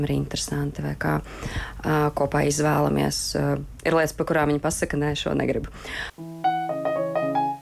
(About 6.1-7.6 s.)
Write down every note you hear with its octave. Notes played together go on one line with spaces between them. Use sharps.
E3
E3 F#5
C#3 D#5
D#5
E3 C#5
D#5
C#3
G#5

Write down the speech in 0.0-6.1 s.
ir interesanti, vai kā uh, kopā izvēlamies. Uh, ir lietas, par kurām viņi pasaka, nē, šo negribu.